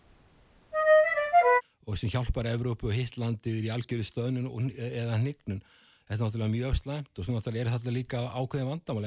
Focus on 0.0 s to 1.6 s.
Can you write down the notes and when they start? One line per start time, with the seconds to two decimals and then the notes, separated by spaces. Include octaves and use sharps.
0.72 D#5
0.84 D#5
1.02 E5
1.14 D5
1.32 F5
1.43 B4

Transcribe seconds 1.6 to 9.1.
og sem hjálpar Evrópu og Hittlandið í algjöru stöðnun og, eða hnignun. Þetta er náttúrulega mjög slæmt og svo náttúrulega er þetta líka ákveðin vandamál.